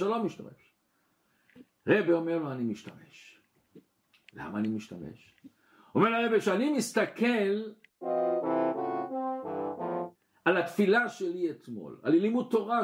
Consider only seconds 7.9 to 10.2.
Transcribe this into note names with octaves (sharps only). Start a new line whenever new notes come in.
F3 C4 F4 F#4 B4 D#5
C3 E3 C4 E4 F4 A4
A2 C#3 A3 C4 F4 F#4
C4
G2 D3 E3
E2 A2 F3